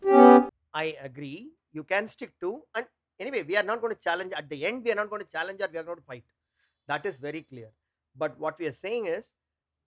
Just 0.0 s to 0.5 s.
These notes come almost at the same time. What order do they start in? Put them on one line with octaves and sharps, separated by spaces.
G4 C#4 B3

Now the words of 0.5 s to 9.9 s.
I agree. You can stick to and anyway we are not going to challenge at the end we are not going to challenge or we are going to fight. That is very clear. But what we are saying is